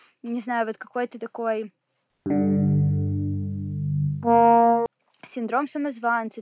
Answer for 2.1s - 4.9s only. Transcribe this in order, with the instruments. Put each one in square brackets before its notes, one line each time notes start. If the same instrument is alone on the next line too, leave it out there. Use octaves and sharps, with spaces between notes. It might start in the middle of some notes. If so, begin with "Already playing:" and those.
[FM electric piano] G2 D3
[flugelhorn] A#3